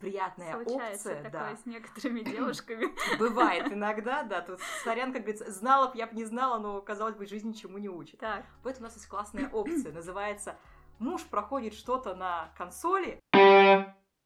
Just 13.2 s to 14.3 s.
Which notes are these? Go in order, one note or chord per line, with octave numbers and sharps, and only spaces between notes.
G3